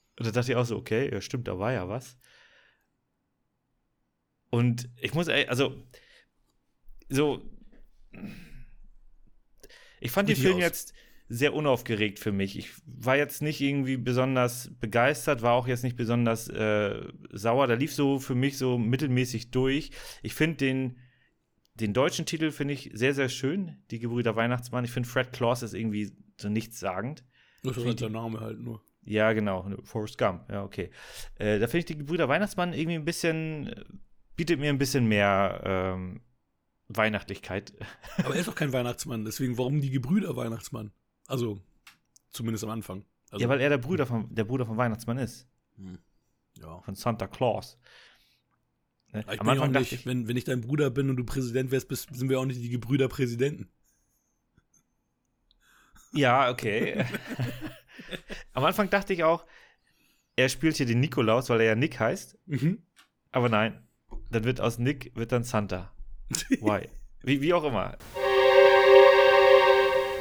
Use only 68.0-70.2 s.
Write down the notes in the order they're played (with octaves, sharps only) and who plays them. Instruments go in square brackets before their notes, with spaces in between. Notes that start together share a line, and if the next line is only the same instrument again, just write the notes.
[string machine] G4 C5 C#5 A#5